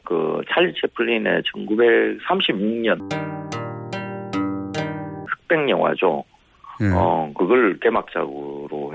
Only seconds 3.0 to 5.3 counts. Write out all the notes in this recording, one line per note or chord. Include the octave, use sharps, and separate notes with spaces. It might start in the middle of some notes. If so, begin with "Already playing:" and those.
Already playing: G2
D#3 G3
A#2
G3
G2
D#3 G3